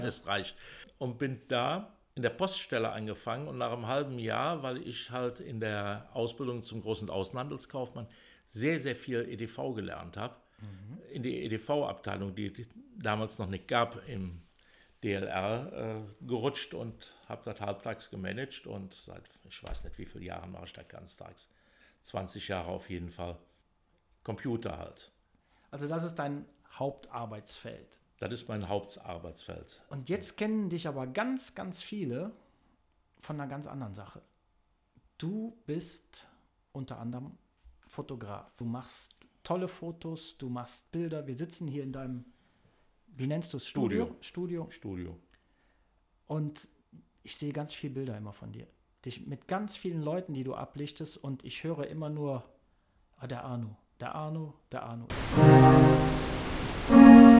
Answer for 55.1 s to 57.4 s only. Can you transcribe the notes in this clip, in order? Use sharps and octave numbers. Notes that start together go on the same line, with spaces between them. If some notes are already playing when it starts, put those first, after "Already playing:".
C3 D#3
A#3 C#4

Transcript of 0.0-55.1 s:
ja. Es reicht. Und bin da in der Poststelle angefangen und nach einem halben Jahr, weil ich halt in der Ausbildung zum Groß- und Außenhandelskaufmann sehr, sehr viel EDV gelernt habe, in die EDV-Abteilung, die es damals noch nicht gab im DLR, äh, gerutscht und habe das halbtags gemanagt und seit, ich weiß nicht wie viele Jahren mache ich das ganztags. 20 Jahre auf jeden Fall. Computer halt. Also das ist dein Hauptarbeitsfeld. Das ist mein Hauptarbeitsfeld. Und jetzt kennen dich aber ganz, ganz viele von einer ganz anderen Sache. Du bist unter anderem Fotograf. Du machst tolle Fotos, du machst Bilder. Wir sitzen hier in deinem, wie nennst du es? Studio. Studio. Studio. Und ich sehe ganz viele Bilder immer von dir. Dich mit ganz vielen Leuten, die du ablichtest. Und ich höre immer nur, ah, der Arno, der Arno, der Arno.